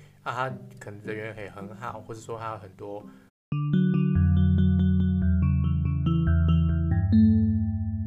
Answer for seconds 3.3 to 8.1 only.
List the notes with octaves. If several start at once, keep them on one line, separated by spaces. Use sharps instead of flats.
D3
F#3
D3
F2
F#3
F#3
F#3
F#3
E2
C#3
E3
C#3
E3
E2
E3
E2
G2
A3